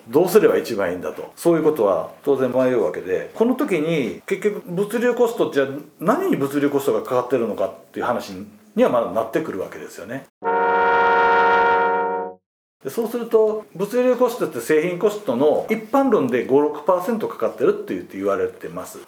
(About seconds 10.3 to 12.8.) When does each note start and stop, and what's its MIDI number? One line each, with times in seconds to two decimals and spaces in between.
10.44 12.29 43
10.44 12.29 54
10.44 12.29 70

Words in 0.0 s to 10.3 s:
どうすれば一番いいんだと？そういうことは当然迷うわけでこの時に結局物流コストってじゃ何に物流コストがかかってるのかっていう話にはまだなってくるわけですよね。